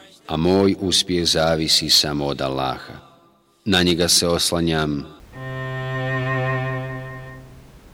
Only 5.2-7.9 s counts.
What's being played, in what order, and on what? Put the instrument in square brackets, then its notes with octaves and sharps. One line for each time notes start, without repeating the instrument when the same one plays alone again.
[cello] C3 C4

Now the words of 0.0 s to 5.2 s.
a moj uspjeh zavisi samo od Allaha. Na njega se oslanjam